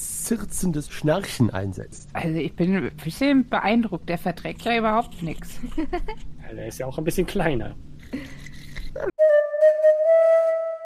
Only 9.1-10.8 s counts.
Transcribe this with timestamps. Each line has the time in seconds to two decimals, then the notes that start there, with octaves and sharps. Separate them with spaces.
9.19 D#5
9.30 D5
9.61 D#5
9.83 D#5
10.04 E5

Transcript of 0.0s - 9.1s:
zirzendes Schnarchen einsetzt. Also ich bin ein bisschen beeindruckt. Der verträgt ja überhaupt nichts. Ja, Der ist ja auch ein bisschen kleiner.